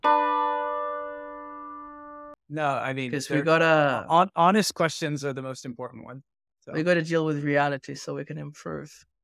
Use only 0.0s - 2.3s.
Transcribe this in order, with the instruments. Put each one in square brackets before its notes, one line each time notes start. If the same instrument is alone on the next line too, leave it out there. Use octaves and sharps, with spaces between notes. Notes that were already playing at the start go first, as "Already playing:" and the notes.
[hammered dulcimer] D4 [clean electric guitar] B4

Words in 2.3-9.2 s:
No, I mean, because we got to on, honest questions are the most important one. So. We got to deal with reality so we can improve.